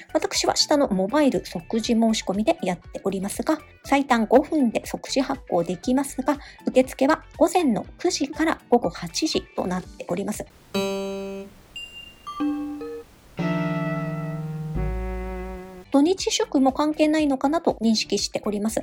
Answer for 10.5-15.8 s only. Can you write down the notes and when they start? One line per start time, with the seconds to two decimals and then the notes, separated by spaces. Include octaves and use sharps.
10.75 G3
11.76 F7
12.27 D6
12.40 D4
12.81 A#4
13.39 D#3 F3 D4 E5
14.75 A1 F#3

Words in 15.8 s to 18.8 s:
土日祝も関係ないのかなと認識しております。